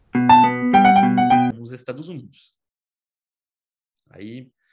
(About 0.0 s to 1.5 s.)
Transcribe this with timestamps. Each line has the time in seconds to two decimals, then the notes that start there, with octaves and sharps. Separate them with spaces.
0.15 B2
0.29 A5
0.44 B3
0.73 G3 G5
0.85 F#5
0.96 G5
1.03 B2
1.18 F#5
1.30 B2 G5